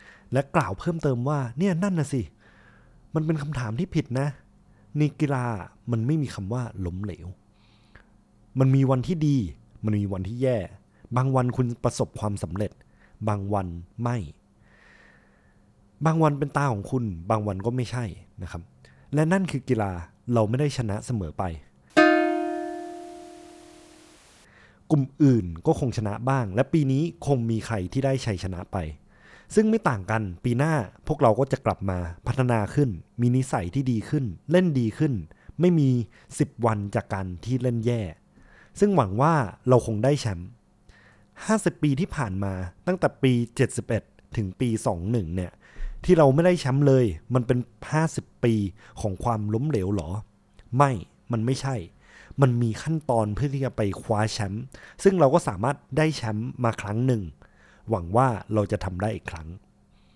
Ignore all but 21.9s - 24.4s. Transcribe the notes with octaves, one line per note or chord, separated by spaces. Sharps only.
D#4 F4 D#5